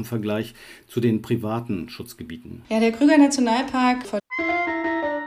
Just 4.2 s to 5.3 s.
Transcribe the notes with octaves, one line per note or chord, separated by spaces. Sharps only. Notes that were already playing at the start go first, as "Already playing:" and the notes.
C6
E4
F4
E4 A#5
E4 A#5
D4 A#5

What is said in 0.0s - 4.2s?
im Vergleich zu den privaten Schutzgebieten? Ja, der Krüger Nationalpark vor